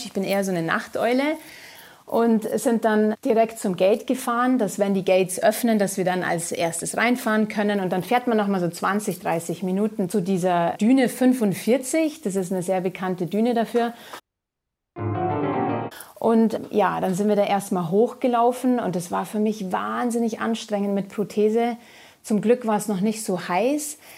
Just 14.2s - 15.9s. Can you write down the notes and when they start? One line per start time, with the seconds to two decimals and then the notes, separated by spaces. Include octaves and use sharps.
14.96 G#2 D3 F4
15.15 F3 F#4 E5 F#5
15.29 D3 D4 A4 A#4
15.42 G3 C#4 F4
15.53 A#2 A#3 C4 D#4 F#4 G4
15.69 A#3 D5 D#5